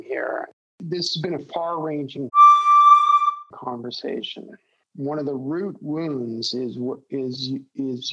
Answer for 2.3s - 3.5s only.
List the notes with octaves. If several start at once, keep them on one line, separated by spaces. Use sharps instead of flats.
D6